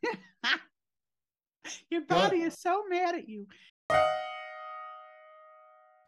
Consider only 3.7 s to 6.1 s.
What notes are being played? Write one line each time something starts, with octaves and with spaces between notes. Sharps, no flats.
D#5 F5 F#5